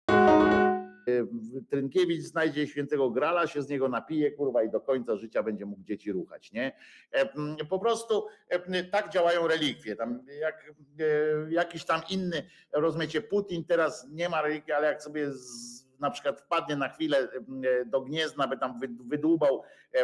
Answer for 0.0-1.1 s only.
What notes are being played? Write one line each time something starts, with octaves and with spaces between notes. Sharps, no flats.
G#3 F#4
G#3 D#4
F#4
G#3
F#4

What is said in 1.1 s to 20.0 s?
Trynkiewicz znajdzie świętego grala, się z niego napije, kurwa, i do końca życia będzie mógł dzieci ruchać, nie? Po prostu tak działają relikwie. Tam jak jakiś tam inny, rozumiecie, Putin teraz nie ma religii, ale jak sobie z, na przykład wpadnie na chwilę do Gniezna, by tam wydłubał,